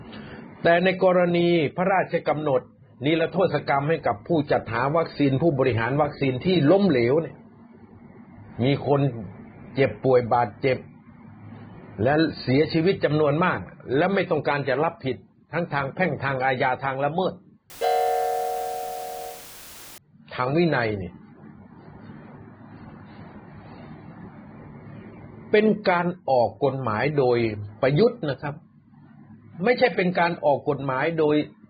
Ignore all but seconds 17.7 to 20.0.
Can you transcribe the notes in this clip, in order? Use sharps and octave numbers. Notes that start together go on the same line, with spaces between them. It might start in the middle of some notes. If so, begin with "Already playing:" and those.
A#4 C#5 D#5 F5 F#5